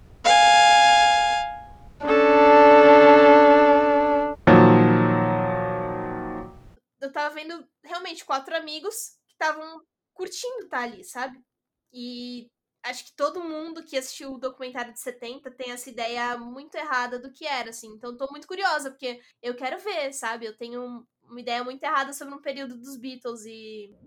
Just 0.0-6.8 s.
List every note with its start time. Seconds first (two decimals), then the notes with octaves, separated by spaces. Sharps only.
0.25 F5 G#5
2.06 C#4 D4 A4
4.47 A#2 D#3 F3 F#3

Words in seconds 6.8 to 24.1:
eu tava vendo realmente quatro amigos que estavam curtindo estar tá ali, sabe? E acho que todo mundo que assistiu o documentário de 70 tem essa ideia muito errada do que era, assim. Então tô muito curiosa, porque eu quero ver, sabe? Eu tenho uma ideia muito errada sobre um período dos Beatles e.